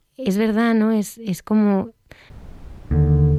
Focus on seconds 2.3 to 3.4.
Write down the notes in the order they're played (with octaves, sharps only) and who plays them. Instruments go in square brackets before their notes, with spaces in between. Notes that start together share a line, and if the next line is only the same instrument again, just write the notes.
[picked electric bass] D#2 [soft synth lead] D3